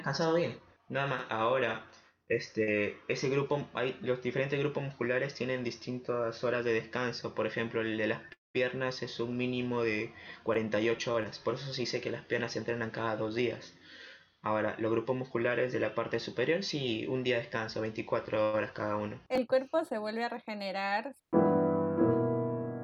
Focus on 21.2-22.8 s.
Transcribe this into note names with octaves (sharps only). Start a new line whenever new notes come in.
G2 E3 G3 B3 E4
B2 A#3 E4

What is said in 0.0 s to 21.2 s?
descansado bien. Nada más. Ahora, este, ese grupo, hay, los diferentes grupos musculares tienen distintas horas de descanso. Por ejemplo, el de las piernas es un mínimo de 48 horas. Por eso se dice que las piernas se entrenan cada dos días. Ahora, los grupos musculares de la parte superior, sí, un día de descanso, 24 horas cada uno. El cuerpo se vuelve a regenerar